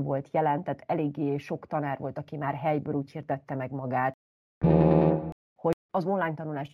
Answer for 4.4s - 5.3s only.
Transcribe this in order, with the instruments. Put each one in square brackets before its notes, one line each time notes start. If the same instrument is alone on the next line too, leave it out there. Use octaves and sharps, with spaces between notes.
[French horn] D#2 [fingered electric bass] E3 F3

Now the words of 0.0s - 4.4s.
volt jelen, tehát eléggé sok tanár volt, aki már helyből úgy hirdette meg magát,